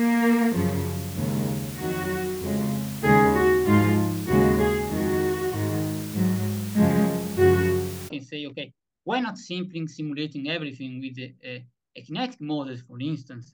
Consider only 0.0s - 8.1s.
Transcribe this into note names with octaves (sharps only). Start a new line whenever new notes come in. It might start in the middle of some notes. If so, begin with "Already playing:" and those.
Already playing: A#3
F#2 C#3 F3
D#2 C#3 G#3
F2 D#3 F#3 F#4
F2 C#3 G#3
D#2 C#3 G#3 G#4
F#4
G#2 F3 G#3 F4
D#2 C#3 G#3 F#4
G#4
F2 D#3 G#3 F#4
G#2 D#3 G#3
G#2 F#3
F#2 C#3 F3 G#3
F#2 C#3 F3 F#4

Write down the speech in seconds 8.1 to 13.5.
can say, okay, why not simply simulating everything with a, a, a kinetic model, for instance?